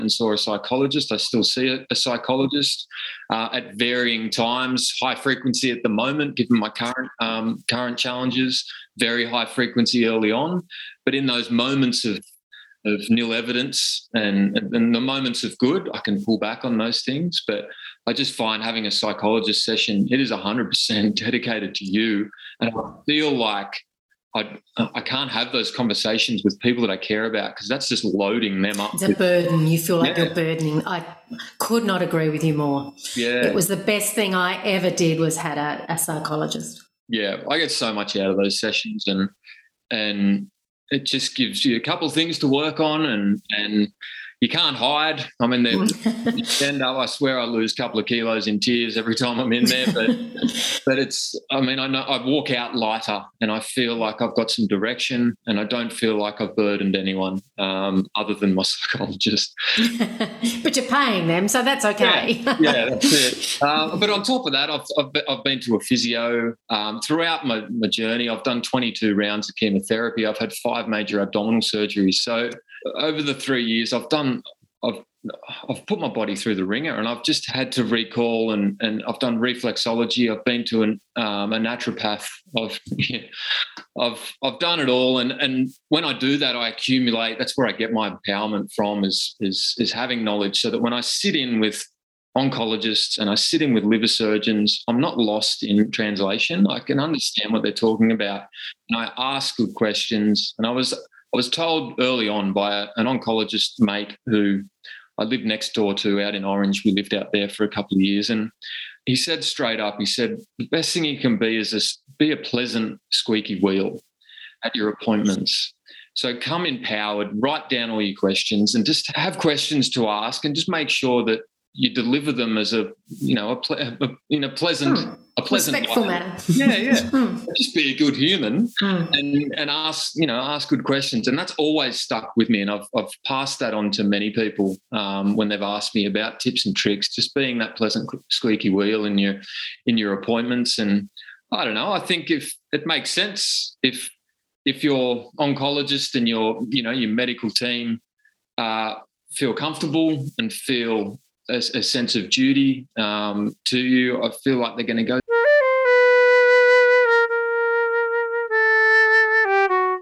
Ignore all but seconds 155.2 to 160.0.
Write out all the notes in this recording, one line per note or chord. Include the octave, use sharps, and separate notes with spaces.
A#4
D5
C5
B4
A#4
A#4
A4
G4
F#4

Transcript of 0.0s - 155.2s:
and saw a psychologist. I still see a, a psychologist uh, at varying times, high frequency at the moment, given my current um, current challenges. Very high frequency early on, but in those moments of of nil evidence and, and the moments of good, I can pull back on those things. But I just find having a psychologist session, it is 100% dedicated to you. And I feel like I, I can't have those conversations with people that I care about because that's just loading them up. It's a burden. You feel like yeah. you're burdening. I could not agree with you more. Yeah. It was the best thing I ever did was had a, a psychologist. Yeah. I get so much out of those sessions and and it just gives you a couple of things to work on and and you can't hide. I mean, end up. I swear I lose a couple of kilos in tears every time I'm in there, but but it's. I mean, I know I walk out lighter, and I feel like I've got some direction, and I don't feel like I've burdened anyone um, other than my psychologist. but you're paying them, so that's okay. yeah, yeah that's it. Uh, but on top of that, I've I've, I've been to a physio um, throughout my, my journey. I've done 22 rounds of chemotherapy. I've had five major abdominal surgeries. So over the three years, I've done I've I've put my body through the wringer, and I've just had to recall and and I've done reflexology. I've been to an, um, a naturopath. I've I've I've done it all, and and when I do that, I accumulate. That's where I get my empowerment from. Is is is having knowledge, so that when I sit in with oncologists and I sit in with liver surgeons, I'm not lost in translation. I can understand what they're talking about, and I ask good questions. And I was I was told early on by an oncologist mate who I lived next door to out in Orange. We lived out there for a couple of years, and he said straight up, he said the best thing you can be is a, be a pleasant squeaky wheel at your appointments. So come empowered, write down all your questions, and just have questions to ask, and just make sure that you deliver them as a you know a, a in a pleasant hmm. A pleasant respectful way. manner. Yeah, yeah. Hmm. Just be a good human hmm. and and ask you know ask good questions, and that's always stuck with me. And I've I've passed that on to many people um, when they've asked me about tips and tricks. Just being that pleasant squeaky wheel in your in your appointments, and I don't know. I think if it makes sense if if your oncologist and your you know your medical team uh, feel comfortable and feel a, a sense of duty um, to you, I feel like they're going to go